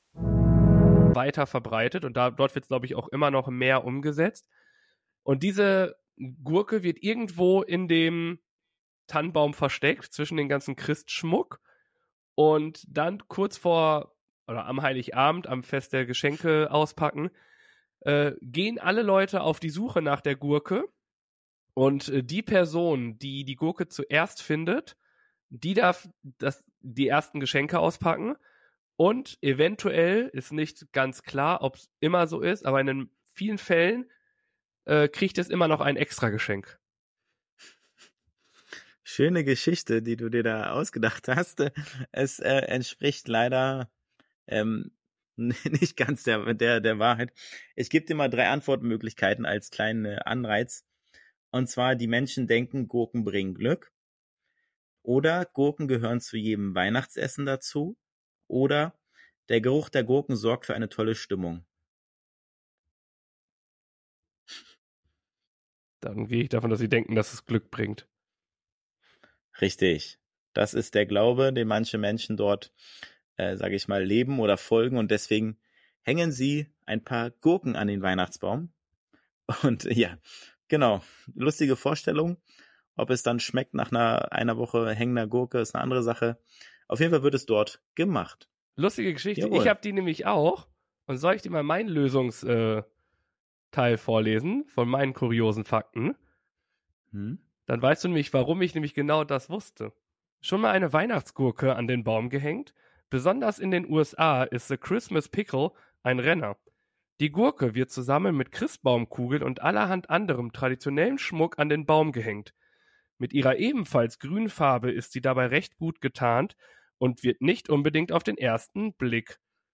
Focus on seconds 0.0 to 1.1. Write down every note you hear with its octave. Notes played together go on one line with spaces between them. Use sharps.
B1 A2 E3 G#3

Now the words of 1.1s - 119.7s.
weiter verbreitet und da dort wird es glaube ich auch immer noch mehr umgesetzt. Und diese Gurke wird irgendwo in dem Tannenbaum versteckt zwischen den ganzen Christschmuck. Und dann kurz vor oder am Heiligabend, am Fest der Geschenke auspacken, äh, gehen alle Leute auf die Suche nach der Gurke und äh, die Person, die die Gurke zuerst findet, die darf das, die ersten Geschenke auspacken und eventuell ist nicht ganz klar, ob es immer so ist, aber in den vielen Fällen äh, kriegt es immer noch ein extra Geschenk. Schöne Geschichte, die du dir da ausgedacht hast. Es äh, entspricht leider ähm, nicht ganz der, der, der Wahrheit. Ich gebe dir mal drei Antwortmöglichkeiten als kleinen Anreiz. Und zwar, die Menschen denken, Gurken bringen Glück. Oder Gurken gehören zu jedem Weihnachtsessen dazu. Oder der Geruch der Gurken sorgt für eine tolle Stimmung. Dann gehe ich davon, dass sie denken, dass es Glück bringt. Richtig. Das ist der Glaube, den manche Menschen dort, äh, sage ich mal, leben oder folgen und deswegen hängen sie ein paar Gurken an den Weihnachtsbaum. Und ja, genau, lustige Vorstellung. Ob es dann schmeckt nach einer, einer Woche hängender Gurke, ist eine andere Sache. Auf jeden Fall wird es dort gemacht. Lustige Geschichte. Jawohl. Ich habe die nämlich auch. Und soll ich dir mal meinen Lösungsteil äh, vorlesen von meinen kuriosen Fakten? Hm? Dann weißt du nämlich, warum ich nämlich genau das wusste. Schon mal eine Weihnachtsgurke an den Baum gehängt? Besonders in den USA ist The Christmas Pickle ein Renner. Die Gurke wird zusammen mit Christbaumkugeln und allerhand anderem traditionellen Schmuck an den Baum gehängt. Mit ihrer ebenfalls grünen Farbe ist sie dabei recht gut getarnt und wird nicht unbedingt auf den ersten Blick